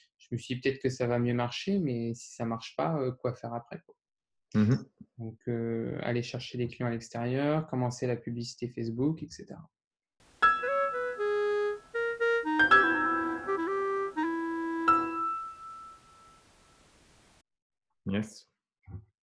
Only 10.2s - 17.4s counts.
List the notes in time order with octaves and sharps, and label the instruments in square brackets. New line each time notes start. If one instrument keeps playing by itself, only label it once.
[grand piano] E6 G#6
[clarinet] B4
C#5
B4
G#4
A#4
A#4
D#4
[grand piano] G6
[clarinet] G4 [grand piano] E6 G#6
[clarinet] E4
D#4
E4
G4
E4
G4
D#4
E4
[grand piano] E6